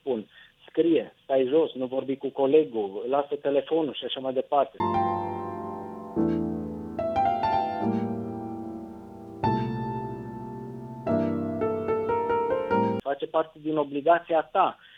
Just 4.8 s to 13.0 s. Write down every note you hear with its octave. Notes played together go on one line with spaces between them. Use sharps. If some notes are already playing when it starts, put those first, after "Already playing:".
Already playing: G2 F3 A3 A5 A#5 C6
G5
E2 E3 A3 D4
E5
G5
F5
A5
G5
A2 G3 A#3
C2 A#2 A3 A5
G2 E3 A#3 D4 E5
A4
A4
A#4
A#4
C5
A2 G3 C4 A#4